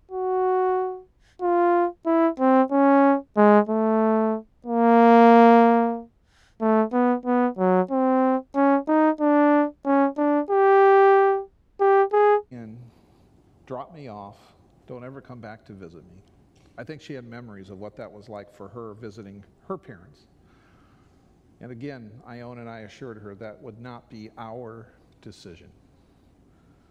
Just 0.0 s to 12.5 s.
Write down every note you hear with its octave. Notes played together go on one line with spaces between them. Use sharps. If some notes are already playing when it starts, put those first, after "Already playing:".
F#4
F4
E4
C4
C#4
G#3
A3
A#3
A3
B3
B3
F#3
C4
C#4
D#4
D4
C#4
D4
G4
G4
G#4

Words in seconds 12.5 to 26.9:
in, drop me off, don't ever come back to visit me. I think she had memories of what that was like for her visiting her parents. And again, Ione and I assured her that would not be our decision.